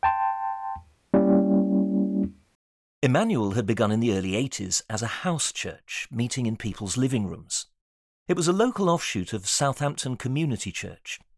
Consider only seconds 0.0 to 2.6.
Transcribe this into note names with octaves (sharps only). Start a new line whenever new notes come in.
G5 A5 C6
G3 A#3 C#4 E4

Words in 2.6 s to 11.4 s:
Emmanuel had begun in the early 80s as a house church, meeting in people's living rooms. It was a local offshoot of Southampton Community Church,